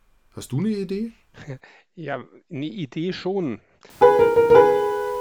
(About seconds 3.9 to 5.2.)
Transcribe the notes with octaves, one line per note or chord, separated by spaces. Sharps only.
G#4 B4
A#4
A#4
A#4
G#4 B4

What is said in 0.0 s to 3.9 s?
Hast du eine Idee? Ja, eine Idee schon.